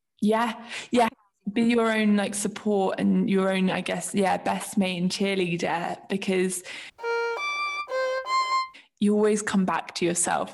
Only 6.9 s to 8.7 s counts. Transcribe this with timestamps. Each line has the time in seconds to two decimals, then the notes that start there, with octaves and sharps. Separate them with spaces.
7.01 A#4
7.39 D6
7.90 C5
8.27 C6